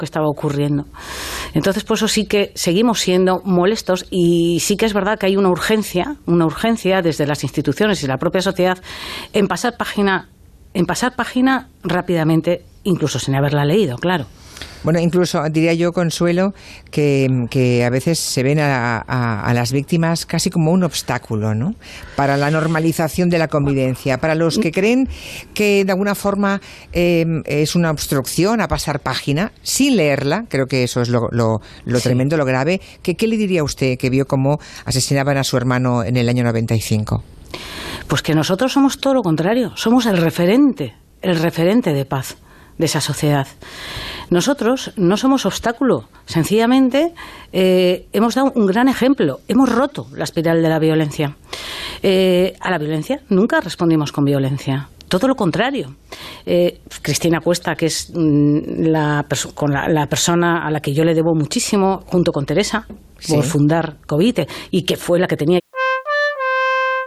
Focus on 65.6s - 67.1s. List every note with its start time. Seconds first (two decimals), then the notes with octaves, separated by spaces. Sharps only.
65.76 C5
66.07 D5
66.38 C5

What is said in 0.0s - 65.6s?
que estaba ocurriendo. Entonces, por eso sí que seguimos siendo molestos y sí que es verdad que hay una urgencia, una urgencia desde las instituciones y la propia sociedad en pasar página en pasar página rápidamente, incluso sin haberla leído, claro. Bueno, incluso diría yo, Consuelo, que, que a veces se ven a, a, las víctimas casi como un obstáculo, ¿no? Para la normalización de la convivencia, para los que creen que de alguna forma eh, es una obstrucción a pasar página sin leerla, creo que eso es lo, lo, lo tremendo, lo grave. ¿Qué, ¿Qué le diría a usted que vio cómo asesinaban a su hermano en el año 95? Pues que nosotros somos todo lo contrario, somos el referente, el referente de paz de esa sociedad. Nosotros no somos obstáculo, sencillamente eh, hemos dado un gran ejemplo, hemos roto la espiral de la violencia. Eh, a la violencia nunca respondimos con violencia, todo lo contrario. Eh, Cristina Cuesta, que es mm, la, con la, persona a la que yo le debo muchísimo, junto con Teresa, por fundar Covite, y que fue la que tenía